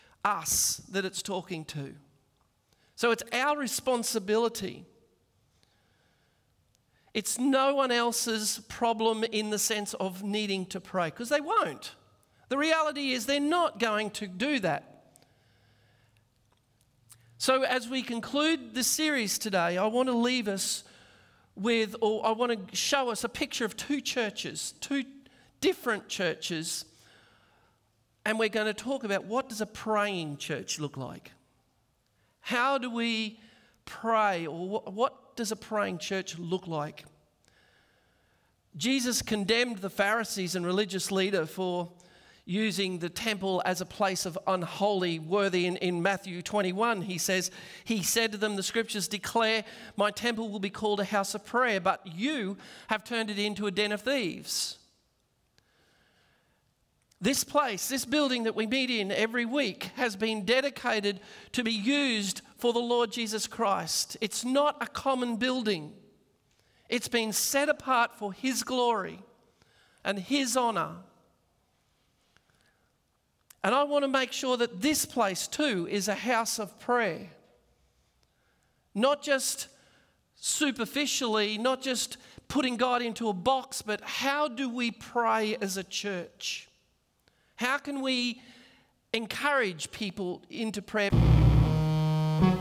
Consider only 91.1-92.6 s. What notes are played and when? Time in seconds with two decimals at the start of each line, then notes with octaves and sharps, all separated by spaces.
91.12 B1 A#2 E3
91.24 D#3
91.47 D#3
92.42 F#3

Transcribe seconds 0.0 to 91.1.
us that it's talking to. So it's our responsibility. It's no one else's problem in the sense of needing to pray, because they won't. The reality is they're not going to do that. So, as we conclude the series today, I want to leave us with, or I want to show us a picture of two churches, two different churches, and we're going to talk about what does a praying church look like? How do we pray, or what does a praying church look like? Jesus condemned the Pharisees and religious leader for using the temple as a place of unholy worthy in, in Matthew 21 he says he said to them the scriptures declare my temple will be called a house of prayer but you have turned it into a den of thieves this place, this building that we meet in every week, has been dedicated to be used for the Lord Jesus Christ. It's not a common building, it's been set apart for His glory and His honour. And I want to make sure that this place too is a house of prayer. Not just superficially, not just putting God into a box, but how do we pray as a church? How can we encourage people into prayer?